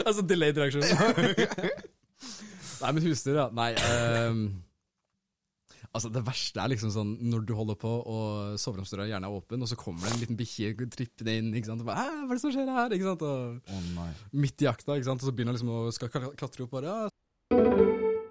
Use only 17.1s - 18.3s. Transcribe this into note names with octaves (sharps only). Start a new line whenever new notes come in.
B3
A3
B3
G3
A4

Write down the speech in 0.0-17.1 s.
altså delayed reaction. Nei, men husdyr, ja. Nei ehm, Altså, det verste er liksom sånn når du holder på og soveromsdøra gjerne er åpen, og så kommer det en liten bikkje trippende inn, ikke sant, og bare, Hæ, hva er det som skjer her? Ikke sant, og Å nei. midt i jakta, ikke sant, og så begynner liksom å skal klatre opp, bare, ja,